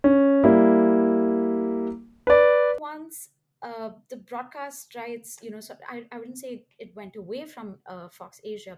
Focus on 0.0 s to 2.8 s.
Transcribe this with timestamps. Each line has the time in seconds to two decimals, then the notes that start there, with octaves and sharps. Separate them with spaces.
0.04 C#4
0.44 G3 A#3 E4
2.27 B4 D5